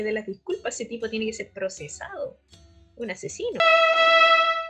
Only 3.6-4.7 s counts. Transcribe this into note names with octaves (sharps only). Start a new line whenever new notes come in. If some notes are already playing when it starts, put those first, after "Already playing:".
Already playing: E5
E5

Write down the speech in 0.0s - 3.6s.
de las disculpas, ese tipo tiene que ser procesado. Un asesino.